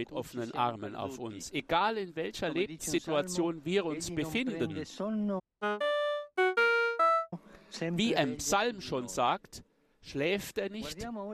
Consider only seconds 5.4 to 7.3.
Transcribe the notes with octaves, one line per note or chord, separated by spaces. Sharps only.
G#3
D5
F#4
A#4
E5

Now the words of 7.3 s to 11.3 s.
Wie ein Psalm schon sagt, schläft er nicht,